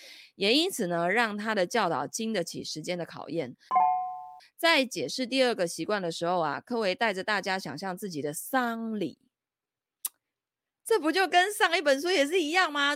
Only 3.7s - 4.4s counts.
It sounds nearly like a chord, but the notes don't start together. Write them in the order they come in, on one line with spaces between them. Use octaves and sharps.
C6 F#5 A5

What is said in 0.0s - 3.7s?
也因此呢，让他的教导经得起时间的考验。